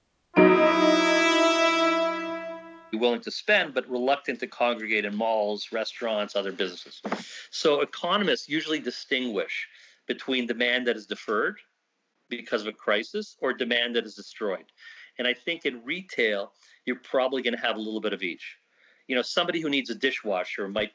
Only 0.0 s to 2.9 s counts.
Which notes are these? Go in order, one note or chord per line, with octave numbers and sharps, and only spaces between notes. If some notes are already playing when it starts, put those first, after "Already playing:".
F#3 D#4 E4 D7